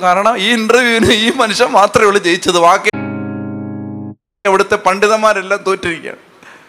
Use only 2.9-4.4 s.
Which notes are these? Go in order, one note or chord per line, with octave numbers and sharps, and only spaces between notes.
G#2 C3 C#4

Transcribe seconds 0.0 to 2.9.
കാരണം ഈ ഇന്റർവ്യൂവിന് ഈ മനുഷ്യൻ മാത്രമേ ഉള്ളൂ ജയിച്ചത്. ബാക്കി